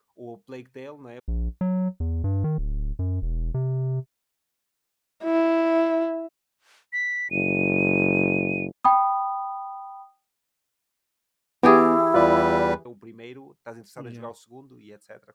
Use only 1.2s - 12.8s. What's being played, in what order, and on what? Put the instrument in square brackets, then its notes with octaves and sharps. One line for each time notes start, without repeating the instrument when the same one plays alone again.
[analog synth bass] A#1
F#3
E2
G2
D#3
D1
F#2
E1
C3
[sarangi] E4
[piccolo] B6
[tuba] F#1 [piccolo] D#7
[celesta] G5 B5 D#6
[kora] E3 G4 G#4 [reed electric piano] B3 [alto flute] E4
[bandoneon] E2 G3 B4 [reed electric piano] F4 D5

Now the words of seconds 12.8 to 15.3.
o primeiro, estás interessado yeah. em jogar o segundo e etc.